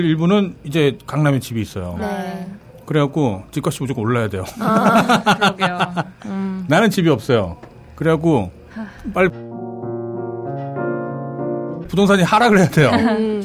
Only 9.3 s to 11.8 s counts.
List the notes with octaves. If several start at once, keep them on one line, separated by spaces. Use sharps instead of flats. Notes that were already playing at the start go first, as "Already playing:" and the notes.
Already playing: A#2
F#3 A#3
A#2
F#3 A#3
C#3
F3 A#3 D4 F4
C#3
F3 A#3 D4 F4
E3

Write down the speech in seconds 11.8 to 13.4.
부동산이 하락을 해야 돼요. 음,